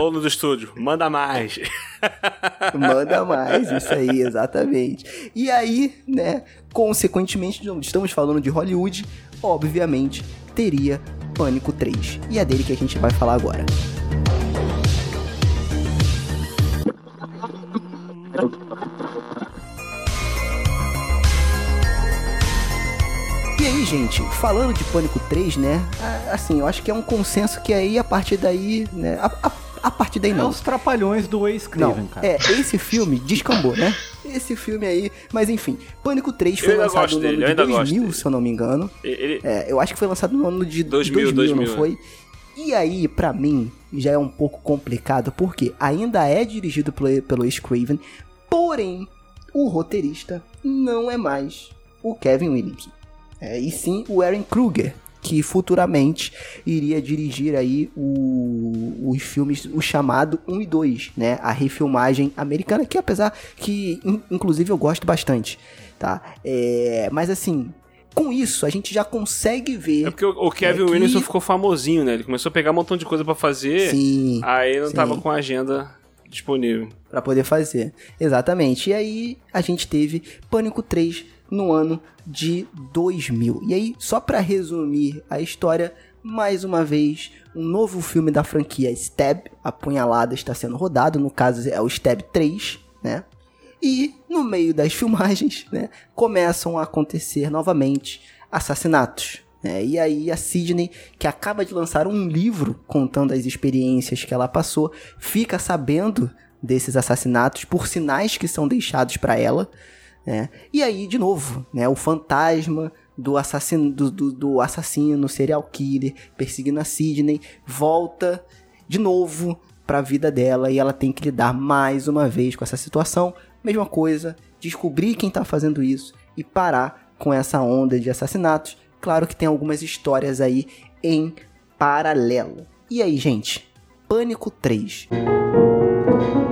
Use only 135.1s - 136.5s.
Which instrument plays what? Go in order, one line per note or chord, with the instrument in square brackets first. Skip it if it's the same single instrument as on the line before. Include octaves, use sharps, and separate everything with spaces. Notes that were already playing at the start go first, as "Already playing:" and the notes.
Already playing: [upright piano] B1 A#2 F#3
G#4
B1 A#2 F#3 A#4
F#4
B1 A#2 F#3 B3
C#4